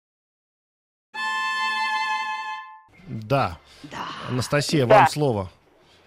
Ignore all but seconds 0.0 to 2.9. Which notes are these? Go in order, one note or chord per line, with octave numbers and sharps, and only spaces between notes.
A5 C6